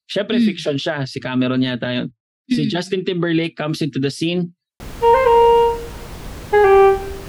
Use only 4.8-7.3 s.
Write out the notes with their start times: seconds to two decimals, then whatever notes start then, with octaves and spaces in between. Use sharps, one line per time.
5.02 A#4
5.14 C5
5.26 A#4
6.53 G#4
6.64 G4